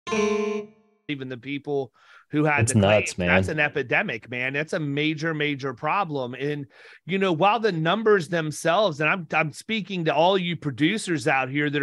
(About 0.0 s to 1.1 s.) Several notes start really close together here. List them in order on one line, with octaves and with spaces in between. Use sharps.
F4 A3 G#3